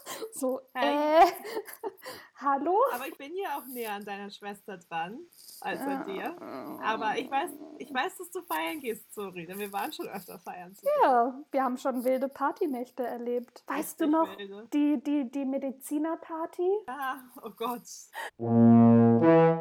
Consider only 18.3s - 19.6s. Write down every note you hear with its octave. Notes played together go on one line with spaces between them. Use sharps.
A#2
E3